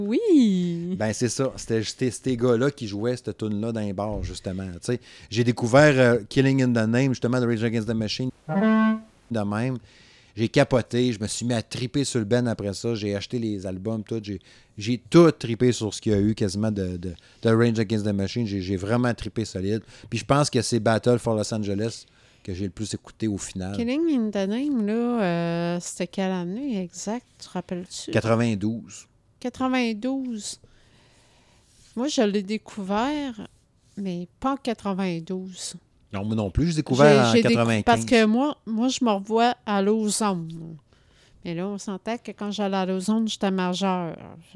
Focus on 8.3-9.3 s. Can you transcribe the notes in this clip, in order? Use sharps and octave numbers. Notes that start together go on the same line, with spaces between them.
D#3
G3
A3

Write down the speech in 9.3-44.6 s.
de même. J'ai capoté, je me suis mis à triper sur le Ben après ça. J'ai acheté les albums, tout. J'ai- tout tripé sur ce qu'il y a eu quasiment de, de, de Rage Against the Machine. J'ai vraiment trippé solide. Puis je pense que c'est Battle for Los Angeles que j'ai le plus écouté au final. Killing in the Name, là, euh, c'était quelle année exact? Tu te rappelles-tu? 92. 92. Moi, je l'ai découvert, mais pas en 92. Non, moi non plus, j'ai découvert en J'ai- j'ai décou- 95. Parce que moi, moi, je me revois à l'ozone. Mais là, on sentait que quand j'allais à l'ozone, j'étais majeure.